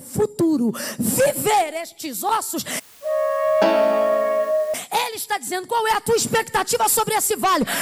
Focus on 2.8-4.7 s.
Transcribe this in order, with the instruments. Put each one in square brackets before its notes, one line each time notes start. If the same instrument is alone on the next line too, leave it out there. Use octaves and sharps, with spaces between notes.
[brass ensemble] C#5 [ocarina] D#5
[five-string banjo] A3 C#4 E4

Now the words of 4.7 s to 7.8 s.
Ele está dizendo qual é a tua expectativa sobre esse vale?